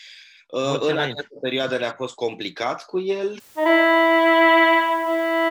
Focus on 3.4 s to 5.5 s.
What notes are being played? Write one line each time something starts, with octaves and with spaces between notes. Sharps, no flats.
D#4
E4
E4